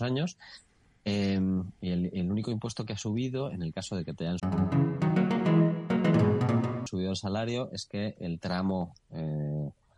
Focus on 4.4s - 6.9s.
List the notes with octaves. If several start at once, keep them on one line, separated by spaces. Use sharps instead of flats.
F#2
E2
F#2
C#3 E3
D#3 F#3
F#3 A#3
F#3 A#3
E3 G#3
F#3 A#3
E3 G#3
A#2
G#2 B2
B2
A#2
B2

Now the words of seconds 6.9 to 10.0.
subido el salario, es que el tramo eh,